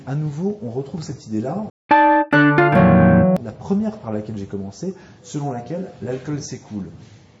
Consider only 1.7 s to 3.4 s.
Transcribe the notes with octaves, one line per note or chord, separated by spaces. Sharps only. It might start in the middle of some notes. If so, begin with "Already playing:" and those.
D#4 D5 A5
D3 D4 F#6
F4 F5
F2 A#2 D#3 E3 F#3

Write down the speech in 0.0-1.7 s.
à nouveau, on retrouve cette idée-là,